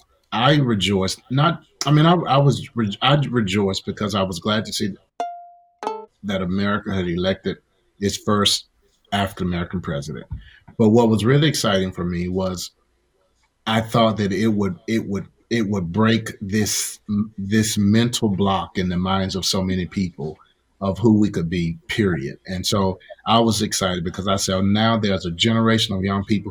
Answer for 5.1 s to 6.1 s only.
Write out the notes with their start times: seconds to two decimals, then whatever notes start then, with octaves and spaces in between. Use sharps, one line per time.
5.20 F5
5.83 G#3 A4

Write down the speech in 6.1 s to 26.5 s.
that America had elected its first African American president. But what was really exciting for me was I thought that it would it would it would break this this mental block in the minds of so many people of who we could be period. And so i was excited because i said now there's a generation of young people